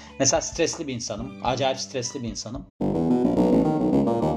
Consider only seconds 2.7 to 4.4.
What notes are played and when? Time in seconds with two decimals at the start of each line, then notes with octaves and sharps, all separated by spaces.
2.81 G1
2.94 E2
3.10 B2
3.24 A#1
3.36 B1
3.52 A1
3.65 D#3
3.80 B1
3.93 C#2
4.07 A#2
4.22 D#2